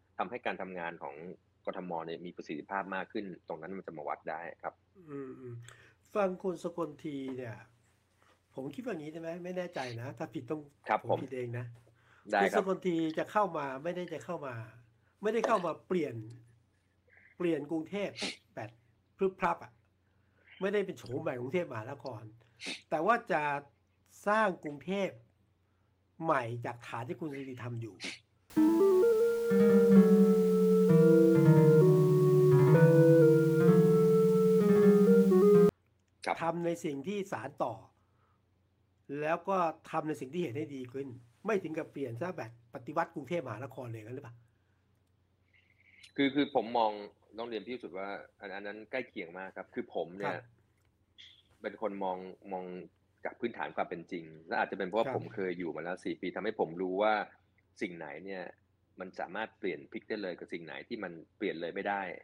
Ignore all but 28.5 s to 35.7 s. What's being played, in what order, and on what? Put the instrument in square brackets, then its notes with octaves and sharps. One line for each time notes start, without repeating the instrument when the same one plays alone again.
[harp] A3 [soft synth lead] D#4
[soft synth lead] E4
G4
F#4
A#4
A4
A#4
[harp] G3
G#3
G3
[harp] F#3 G3 [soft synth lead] A4
[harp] E3 [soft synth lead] A#4
[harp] D3
D#3
D3
[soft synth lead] F#4
[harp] C#3
D3
D#3
[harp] E3 [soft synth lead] B4
[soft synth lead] A#4
[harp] F3
[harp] F#3 [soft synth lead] A4
[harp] G#3 [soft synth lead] G#4
[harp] G3
F#3
G3
[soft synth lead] A#4
F#4
G#4
[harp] F3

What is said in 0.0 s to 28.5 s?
ทำให้การทำงานของกทมเนี่ยมีประสิทธิภาพมากขึ้น ตรงนั้นมันจะมาวัดได้ครับอืมอืมฟังคุณสกลทีเนี่ยผมคิดว่าอย่างนี้ได้ไหมไม่แน่ใจนะ ถ้าผิดต้องครับผมผิดเองนะได้คุณคสรับกลทีจะเข้ามาไม่ได้จะเข้ามาไม่ได้เข้ามาเปลี่ยนเปลี่ยนกรุงเทพแบบพรึบพรับอะไม่ได้เป็นโฉมใหม่กรุงเทพมหานครแต่ว่าจะสร้างกรุงเทพใหม่จากฐานที่คุณสกลทีทำอยู่